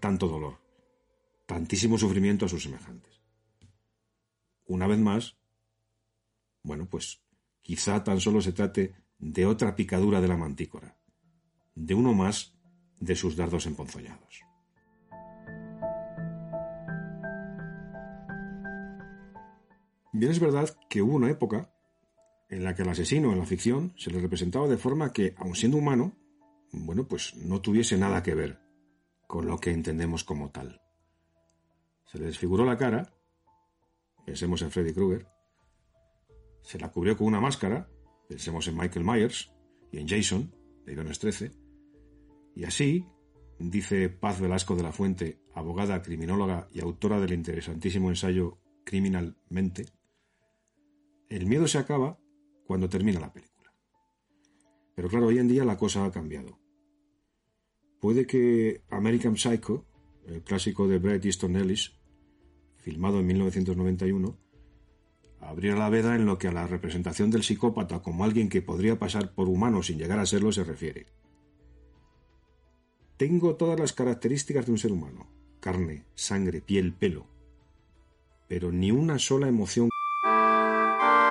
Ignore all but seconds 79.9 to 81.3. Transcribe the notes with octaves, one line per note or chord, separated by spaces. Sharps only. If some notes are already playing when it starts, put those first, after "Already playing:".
Already playing: D6
A3 E4 G4
A#3 D4 G4 C6